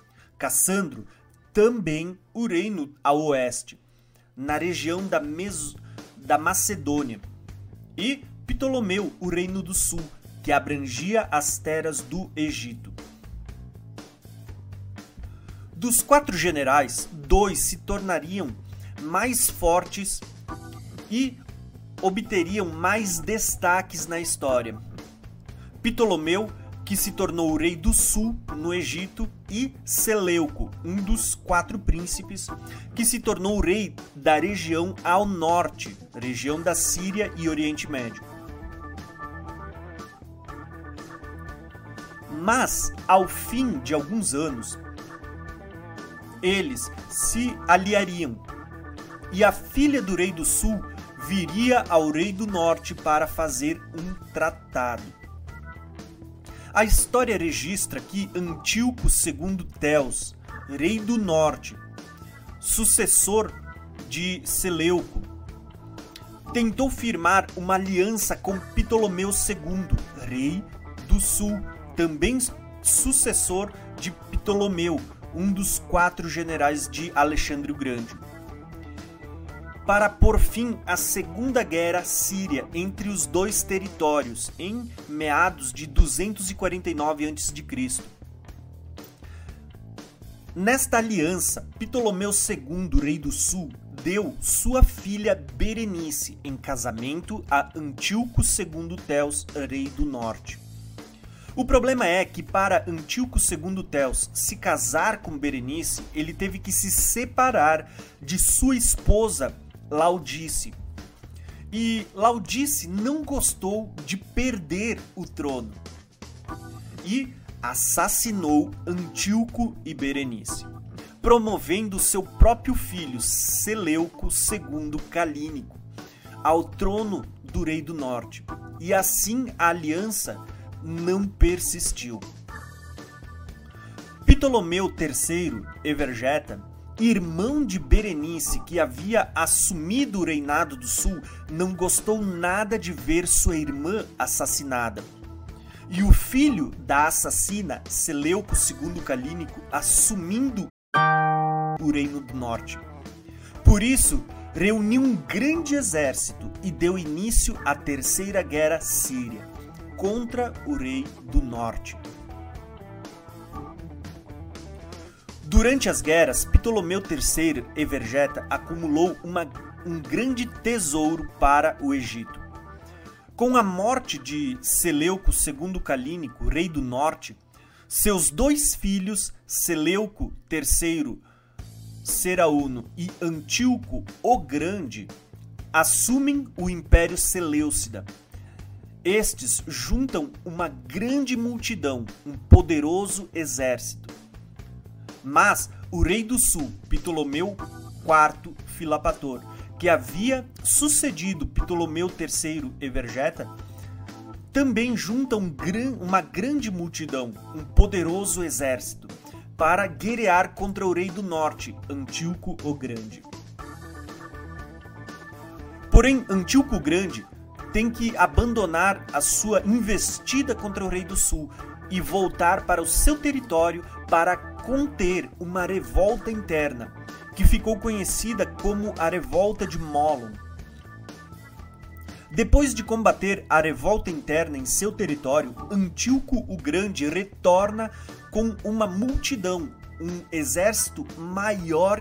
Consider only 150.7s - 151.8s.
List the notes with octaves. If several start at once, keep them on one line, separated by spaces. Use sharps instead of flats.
D#3 G5 D6 G6